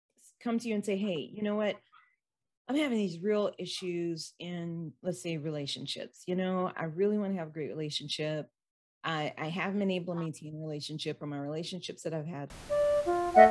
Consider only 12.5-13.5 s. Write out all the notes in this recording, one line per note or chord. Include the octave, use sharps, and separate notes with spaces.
D5
F4
A3 D#5 E5 F#5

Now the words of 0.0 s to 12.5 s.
come to you and say, hey, you know what? I'm having these real issues in, let's say, relationships. You know, I really want to have a great relationship. I, I haven't been able to maintain a relationship, or my relationships that I've had